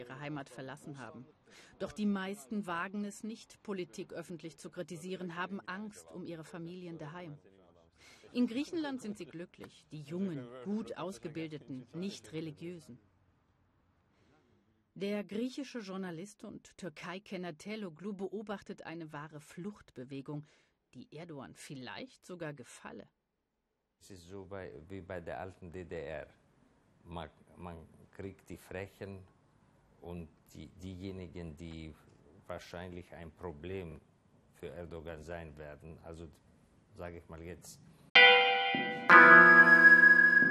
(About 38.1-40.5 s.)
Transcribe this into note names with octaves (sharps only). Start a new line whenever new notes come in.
B4 F5 G5
F3 B3 E4 G#6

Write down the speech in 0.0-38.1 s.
ihre Heimat verlassen haben. Doch die meisten wagen es nicht, Politik öffentlich zu kritisieren, haben Angst um ihre Familien daheim. In Griechenland sind sie glücklich, die jungen, gut ausgebildeten, nicht religiösen. Der griechische Journalist und Türkei-Kenner Teloglu beobachtet eine wahre Fluchtbewegung, die Erdogan vielleicht sogar gefalle. Es ist so bei, wie bei der alten DDR man, man kriegt die Frechen und die, diejenigen, die wahrscheinlich ein Problem für Erdogan sein werden, also sage ich mal jetzt